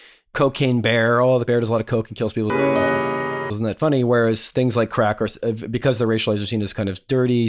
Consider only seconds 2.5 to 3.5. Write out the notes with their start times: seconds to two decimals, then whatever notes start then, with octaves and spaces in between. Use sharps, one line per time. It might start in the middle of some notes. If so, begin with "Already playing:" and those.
Already playing: C#3 G3 A#3 C#4 E4 G#4 A#4 B4
2.59 C#5
2.76 D#5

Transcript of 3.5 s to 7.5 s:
Isn't that funny? Whereas things like crack are uh, because they're racialized are seen as kind of dirty,